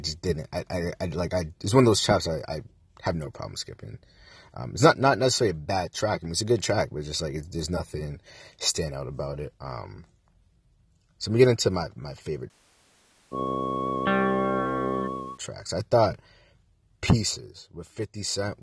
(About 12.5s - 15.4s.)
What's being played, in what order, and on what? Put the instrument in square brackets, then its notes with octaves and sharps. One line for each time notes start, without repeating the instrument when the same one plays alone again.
[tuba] C2 [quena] C#6
[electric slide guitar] G3